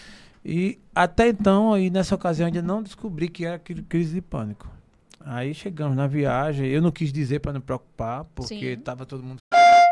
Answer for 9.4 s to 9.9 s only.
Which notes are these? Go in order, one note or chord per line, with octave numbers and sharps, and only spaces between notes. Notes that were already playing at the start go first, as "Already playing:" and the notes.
F5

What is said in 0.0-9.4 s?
E até então, aí nessa ocasião, ainda não descobri que era cri- crise de pânico. Aí chegamos na viagem, eu não quis dizer para não preocupar, porque estava todo mundo